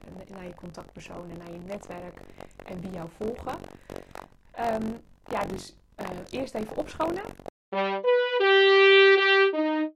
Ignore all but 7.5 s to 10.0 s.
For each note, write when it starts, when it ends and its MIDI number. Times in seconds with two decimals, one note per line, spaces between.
7.73 7.95 55
8.04 8.39 71
8.40 9.18 67
9.18 9.46 67
9.53 9.81 63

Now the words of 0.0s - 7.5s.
naar je contactpersonen, naar je netwerk en wie jou volgen. Um, ja, dus uh, eerst even opschonen